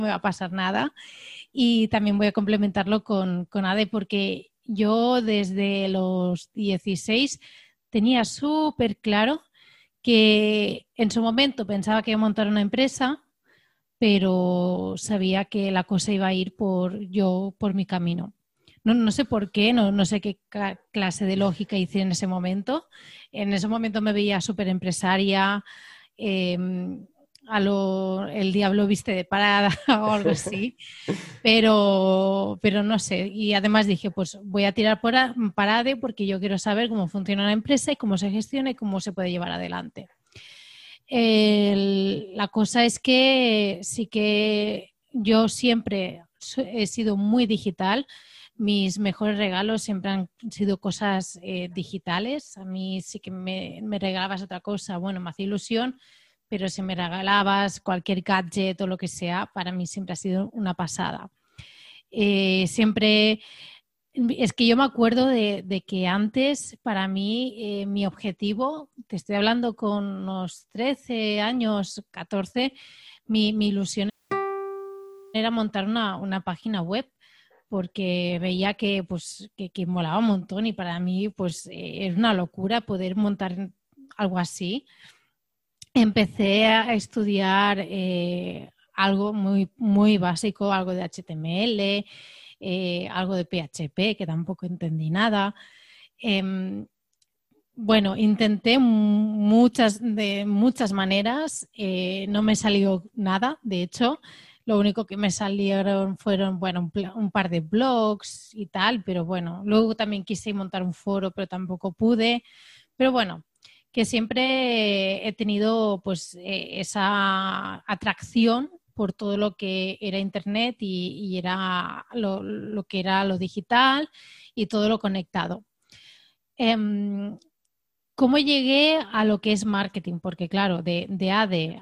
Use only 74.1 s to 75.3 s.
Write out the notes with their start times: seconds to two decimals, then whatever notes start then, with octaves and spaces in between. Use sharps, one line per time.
74.31 G4